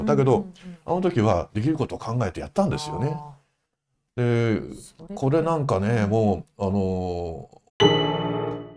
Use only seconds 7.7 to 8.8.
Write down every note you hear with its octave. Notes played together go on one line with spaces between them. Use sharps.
A#1 D#3 G#4 A4 B6 F#7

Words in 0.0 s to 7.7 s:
だけど、あの時はできることを考えてやったんですよね。あでこれなんかねもうあの